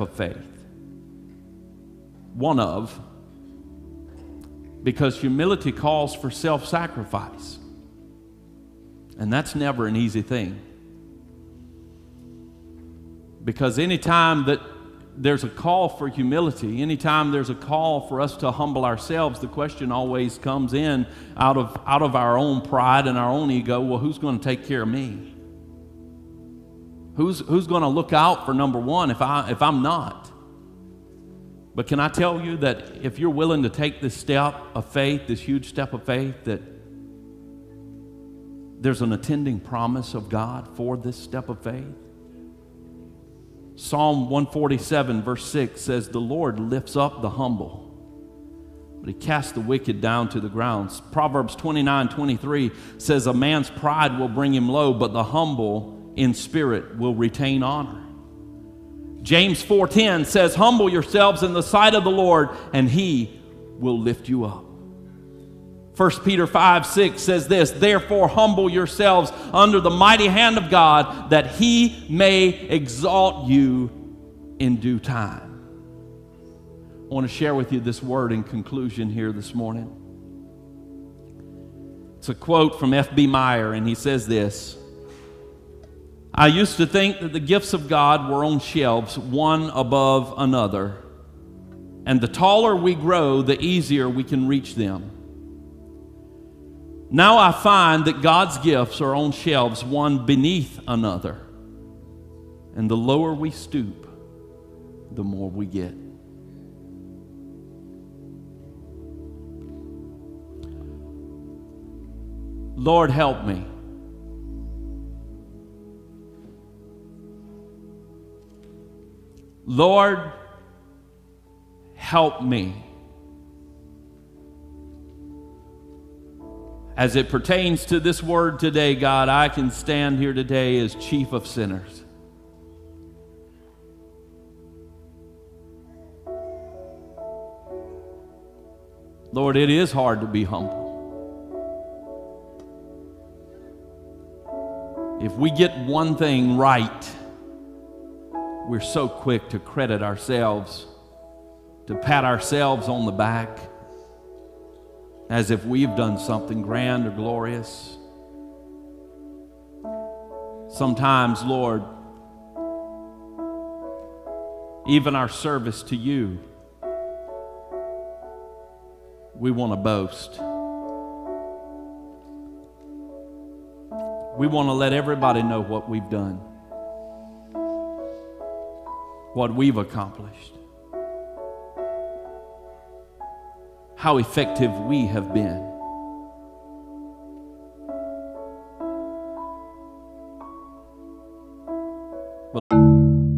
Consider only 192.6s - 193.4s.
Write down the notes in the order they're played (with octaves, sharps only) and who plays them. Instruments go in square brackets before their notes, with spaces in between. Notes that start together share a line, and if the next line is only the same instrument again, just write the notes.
[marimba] E2 D3 A3 E4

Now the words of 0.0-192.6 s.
of faith one of, because humility calls for self sacrifice. And that's never an easy thing. Because anytime that there's a call for humility, anytime there's a call for us to humble ourselves, the question always comes in out of, out of our own pride and our own ego well, who's going to take care of me? Who's, who's going to look out for number one if, I, if I'm not? But can I tell you that if you're willing to take this step of faith, this huge step of faith, that there's an attending promise of God for this step of faith? Psalm 147, verse 6 says, The Lord lifts up the humble, but he casts the wicked down to the ground. Proverbs 29, 23 says, A man's pride will bring him low, but the humble in spirit will retain honor. James 4:10 says, "Humble yourselves in the sight of the Lord, and he will lift you up." 1 Peter 5 6 says this Therefore, humble yourselves under the mighty hand of God, that he may exalt you in due time. I want to share with you this word in conclusion here this morning. It's a quote from F.B. Meyer, and he says this I used to think that the gifts of God were on shelves, one above another. And the taller we grow, the easier we can reach them. Now I find that God's gifts are on shelves, one beneath another. And the lower we stoop, the more we get. Lord, help me. Lord, help me. As it pertains to this word today, God, I can stand here today as chief of sinners. Lord, it is hard to be humble. If we get one thing right, we're so quick to credit ourselves, to pat ourselves on the back as if we've done something grand or glorious. Sometimes, Lord, even our service to you, we want to boast. We want to let everybody know what we've done, what we've accomplished, how effective we have been. But